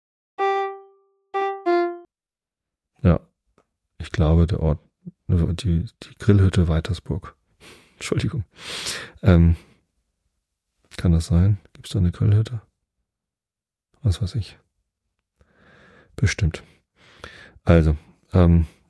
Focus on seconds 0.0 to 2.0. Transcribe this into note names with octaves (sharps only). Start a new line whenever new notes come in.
G4
G4
F4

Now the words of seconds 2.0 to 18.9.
Ja, ich glaube, der Ort, die, die Grillhütte Weitersburg. Entschuldigung. Ähm, kann das sein? Gibt es da eine Grillhütte? Was weiß ich. Bestimmt. Also, ähm,